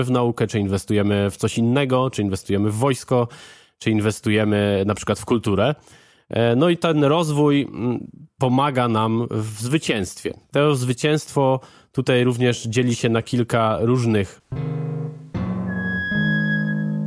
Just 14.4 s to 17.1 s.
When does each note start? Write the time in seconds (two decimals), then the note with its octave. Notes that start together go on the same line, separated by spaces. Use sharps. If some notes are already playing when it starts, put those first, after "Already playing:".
14.52 C3 D#3
15.34 F#2 A#2 F3
15.69 G#6
16.11 D#3 G#3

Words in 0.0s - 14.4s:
w naukę, czy inwestujemy w coś innego, czy inwestujemy w wojsko, czy inwestujemy na przykład w kulturę. E, no i ten rozwój mm, pomaga nam w zwycięstwie. To zwycięstwo tutaj również dzieli się na kilka różnych